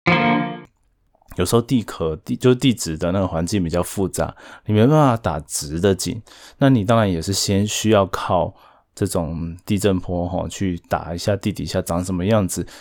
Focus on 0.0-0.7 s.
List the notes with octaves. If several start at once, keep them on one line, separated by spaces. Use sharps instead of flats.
D3 F3 A#3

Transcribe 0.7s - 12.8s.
有时候地壳地就是地质的那个环境比较复杂，你没办法打直的井，那你当然也是先需要靠这种地震波哈去打一下地底下长什么样子，